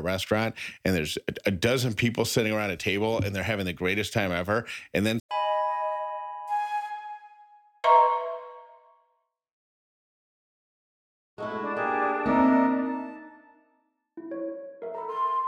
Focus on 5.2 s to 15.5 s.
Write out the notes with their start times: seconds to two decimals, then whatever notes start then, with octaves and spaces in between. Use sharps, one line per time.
5.31 D#5 G#5 B5
6.49 G#5
7.84 B4 D#5 E5 A#5 C6 C#6
11.38 G#3 A3 E4 F#4
11.62 D4
11.76 A#3 G4 G#4 G#5
12.26 A#3 C4 D#4 A#4 D#5 E5
12.84 A5
14.17 E4
14.31 C#5
14.82 A#4 E5
14.95 A4 A#5 B5
15.08 C6